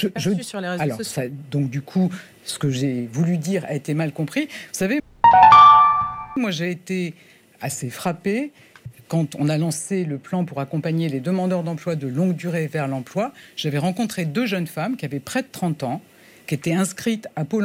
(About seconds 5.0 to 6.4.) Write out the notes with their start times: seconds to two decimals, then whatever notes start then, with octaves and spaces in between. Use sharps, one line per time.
5.24 A#5
5.33 F#5
5.43 A5
5.52 D6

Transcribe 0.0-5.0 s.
c'est perçu sur les réseaux alors, sociaux. donc, du coup, ce que j'ai voulu dire a été mal compris. Vous savez,